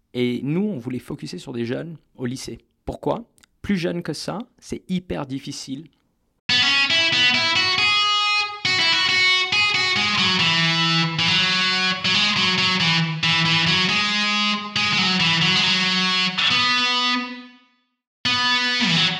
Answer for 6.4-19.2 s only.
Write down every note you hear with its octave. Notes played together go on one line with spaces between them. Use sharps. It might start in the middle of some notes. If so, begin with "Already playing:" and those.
B3
C#4
E4
B3
E4
F#4
G#4
F#4
E4
F#4
F#4
G#4
F#4
G#3
F#3
E3
E3
F#3
F#3
G#3
F#3
F#3
E3
E3
E3
F#3
G#3
G#3
G#3
F#3
E3
F#3
G#3
F#3
B3
B3
E3
F#3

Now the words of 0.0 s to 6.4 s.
Et nous, on voulait focuser sur des jeunes au lycée. Pourquoi? Plus jeunes que ça, c'est hyper difficile